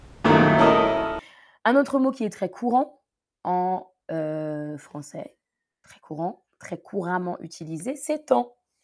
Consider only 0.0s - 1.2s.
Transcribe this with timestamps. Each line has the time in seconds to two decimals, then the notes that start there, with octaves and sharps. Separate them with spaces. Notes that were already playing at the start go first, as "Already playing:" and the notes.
0.24 C2 F#2 A#2 D#3 A3 E4
0.58 C#4 E4 A4 A#4 D#5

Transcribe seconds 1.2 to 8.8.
Un autre mot qui est très courant en euh, français, très courant, très couramment utilisé, c'est temps.